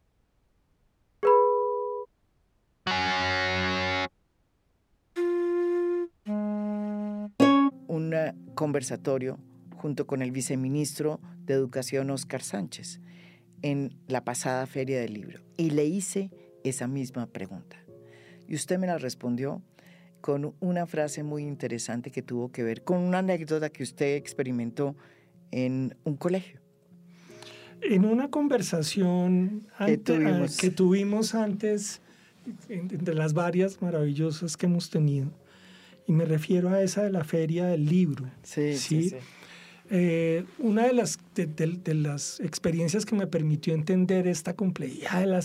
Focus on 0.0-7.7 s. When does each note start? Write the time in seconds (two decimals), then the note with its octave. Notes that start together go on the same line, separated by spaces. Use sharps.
1.23 G#4 B4 B5
2.87 F#3 C#4
5.16 F4
6.26 G#3
7.40 C#4 C#5